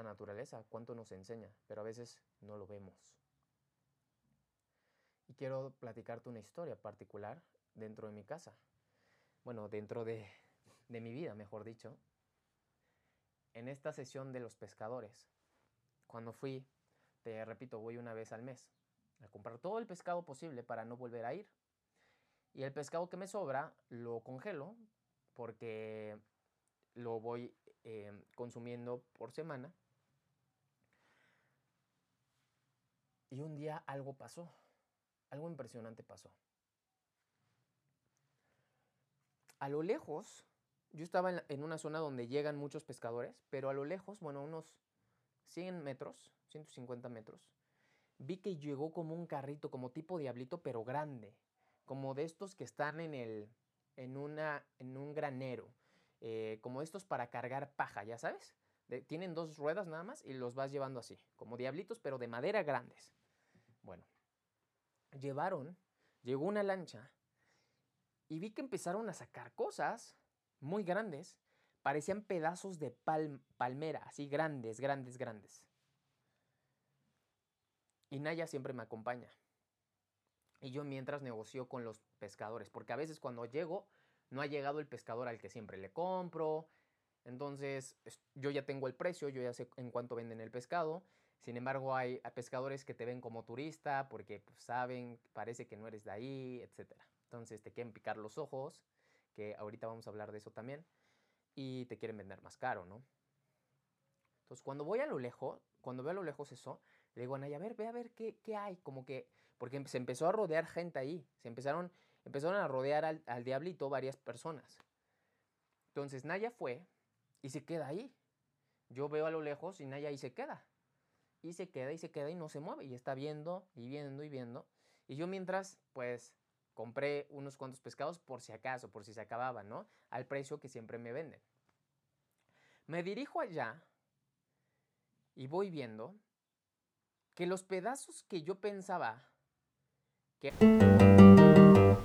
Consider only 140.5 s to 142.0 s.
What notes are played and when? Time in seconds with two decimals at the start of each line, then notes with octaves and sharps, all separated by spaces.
140.61 A3
140.80 G2
140.99 G2
141.18 G3
141.37 D#3
141.56 G3
141.75 G2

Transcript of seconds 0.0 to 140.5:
la naturaleza, cuánto nos enseña, pero a veces no lo vemos. Y quiero platicarte una historia particular dentro de mi casa. Bueno, dentro de, de mi vida, mejor dicho, en esta sesión de los pescadores. Cuando fui, te repito, voy una vez al mes a comprar todo el pescado posible para no volver a ir. Y el pescado que me sobra lo congelo porque lo voy eh, consumiendo por semana. Y un día algo pasó, algo impresionante pasó. A lo lejos yo estaba en, una zona donde llegan muchos pescadores, pero a lo lejos, bueno, unos 100 metros, 150 metros, vi que llegó como un carrito, como tipo diablito, pero grande, como de estos que están en, el, en, una, en un granero, eh, como estos para cargar paja, ya sabes. tienen dos ruedas nada más y los vas llevando así, como diablitos, pero de madera grandes. Bueno, llevaron, llegó una lancha y vi que empezaron a sacar cosas muy grandes, parecían pedazos de palmera, así grandes, grandes, grandes. Y Naya siempre me acompaña. Y yo mientras negocio con los pescadores, porque a veces cuando llego, no ha llegado el pescador al que siempre le compro. Entonces, yo ya tengo el precio, yo ya sé en cuánto venden el pescado. Sin embargo, hay pescadores que te ven como turista porque pues, saben, parece que no eres de ahí, etc. Entonces, te quieren picar los ojos que ahorita vamos a hablar de eso también, y te quieren vender más caro, ¿no? Entonces, cuando voy a lo lejos, cuando veo a lo lejos eso, le digo a Naya, a ver, ve a ver qué, qué hay, como que, porque se empezó a rodear gente ahí, se empezaron, empezaron a rodear al, al diablito varias personas. Entonces, Naya fue y se queda ahí. Yo veo a lo lejos y Naya ahí se queda. Y se queda y se queda y no se mueve. Y está viendo y viendo y viendo. Y yo mientras, pues, compré unos cuantos pescados por si acaso, por si se acababan, ¿no? Al precio que siempre me venden. Me dirijo allá y voy viendo que los pedazos que yo pensaba que